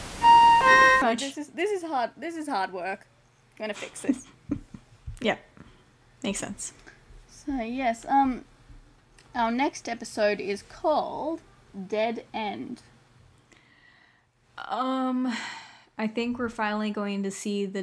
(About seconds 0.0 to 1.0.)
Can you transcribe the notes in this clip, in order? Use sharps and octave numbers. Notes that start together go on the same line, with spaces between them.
A#5
C5 A#6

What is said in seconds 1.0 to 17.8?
like, much. this is this is hard this is hard work. I'm gonna fix this. yeah. Makes sense. so yes, um our next episode is called Dead End. Um, I think we're finally going to see the